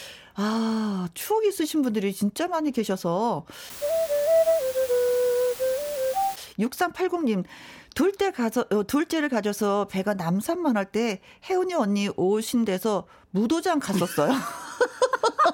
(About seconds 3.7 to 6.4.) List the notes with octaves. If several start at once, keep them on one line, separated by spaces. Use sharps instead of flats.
D5
E5
D5
E5
E5
C5
C5
B4
C5
D5
C5
G5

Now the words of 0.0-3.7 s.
아, 추억 있으신 분들이 진짜 많이 계셔서